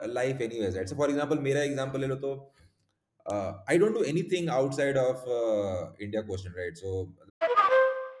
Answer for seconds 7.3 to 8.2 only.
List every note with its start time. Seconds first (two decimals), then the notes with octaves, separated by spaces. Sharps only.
7.41 E5
7.49 B4
7.56 D#6
7.63 D6
7.70 C5